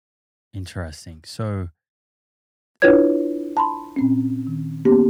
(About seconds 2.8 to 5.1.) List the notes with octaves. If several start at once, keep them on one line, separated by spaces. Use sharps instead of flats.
D4 E4 F4 B4 C#5 G#6
A5 B5 C6
A#2 C4 C#4
D#3
A#3 B3 C#4 G4